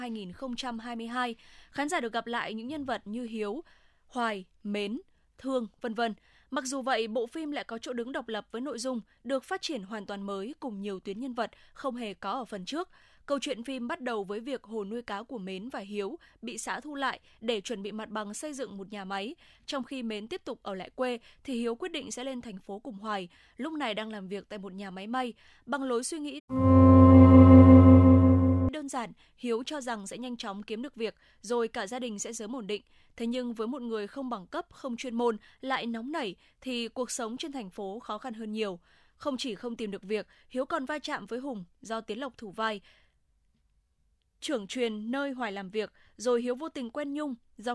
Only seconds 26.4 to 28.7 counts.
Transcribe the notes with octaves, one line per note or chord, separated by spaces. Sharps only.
F#2 C4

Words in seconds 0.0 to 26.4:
2022. Khán giả được gặp lại những nhân vật như Hiếu, Hoài, Mến, Thương, vân vân. Mặc dù vậy, bộ phim lại có chỗ đứng độc lập với nội dung được phát triển hoàn toàn mới cùng nhiều tuyến nhân vật không hề có ở phần trước. Câu chuyện phim bắt đầu với việc hồ nuôi cá của Mến và Hiếu bị xã thu lại để chuẩn bị mặt bằng xây dựng một nhà máy. Trong khi Mến tiếp tục ở lại quê, thì Hiếu quyết định sẽ lên thành phố cùng Hoài, lúc này đang làm việc tại một nhà máy may. Bằng lối suy nghĩ